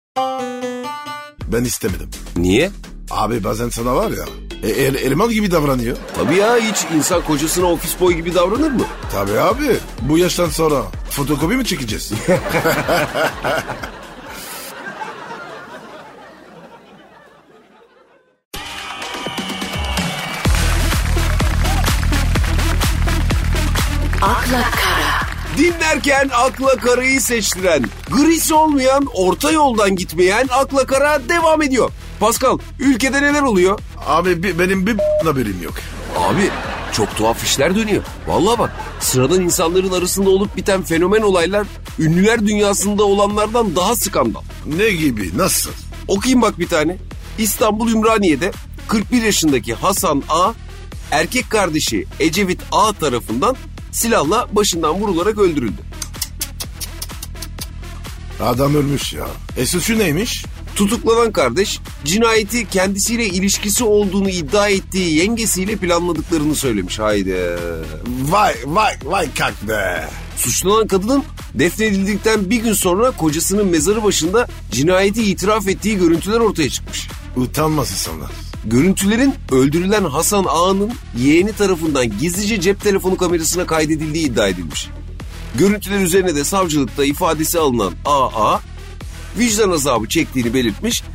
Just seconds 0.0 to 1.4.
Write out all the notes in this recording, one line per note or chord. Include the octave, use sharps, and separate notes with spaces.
C4 C5 G5 D6
B3
B3
D4
D4